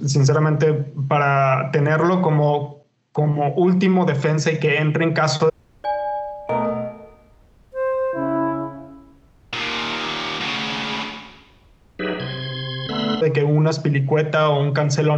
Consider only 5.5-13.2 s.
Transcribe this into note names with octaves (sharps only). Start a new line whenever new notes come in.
D5 G#5
B2 A3 A#4 D#5
C5
C#3 E4
D#2 A#2
D2 C#3
F#3 D#4 G4 G#4 B4 E5
C3 C6 G#6
D3 A3 B3 B5 C6 E6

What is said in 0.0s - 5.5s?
sinceramente, para tenerlo como como último defensa y que entre en caso